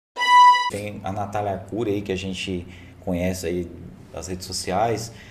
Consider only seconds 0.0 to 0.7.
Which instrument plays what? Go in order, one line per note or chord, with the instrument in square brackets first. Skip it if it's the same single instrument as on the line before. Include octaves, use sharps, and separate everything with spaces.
[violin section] B5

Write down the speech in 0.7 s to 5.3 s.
Tem a Natália Arcuri aí, que a gente conhece aí das redes sociais